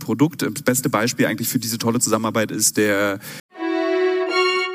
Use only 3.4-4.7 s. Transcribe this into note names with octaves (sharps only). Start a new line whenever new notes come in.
E4 F#4
F#4 C#6 F6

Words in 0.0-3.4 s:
Produkt. Das beste Beispiel eigentlich für diese tolle Zusammenarbeit ist der